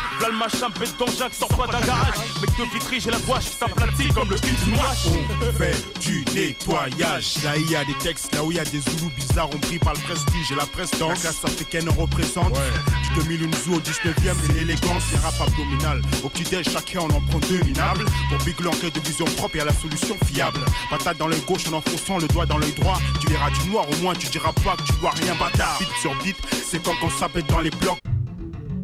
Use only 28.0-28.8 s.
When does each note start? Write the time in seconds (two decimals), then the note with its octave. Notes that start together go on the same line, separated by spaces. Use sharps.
28.05 G2 B2
28.27 F3
28.38 E2 E4
28.53 D3
28.65 C#3 F#3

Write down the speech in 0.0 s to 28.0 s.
Là le machin, bête d'engin, sort pas d'un garage. Mec de vitry, j'ai la gouache, qui t'aplatit comme le cul du moche. On fait du nettoyage. Là, il y a des textes, là où il y a des zoulous bizarres, on brille par le prestige et la prestance. La classe africaine représente du 2001 zoo au 19ème, c'est l'élégance, les rap abdominal. Au chacun en prend deux minables. Pour Big l'enquête de vision propre et à la solution fiable. Patate dans l'œil gauche en enfonçant le doigt dans l'œil droit. Tu verras du noir, au moins tu diras pas que tu vois rien, bâtard. Beat sur beat, c'est quand on s'appelle dans les blocs.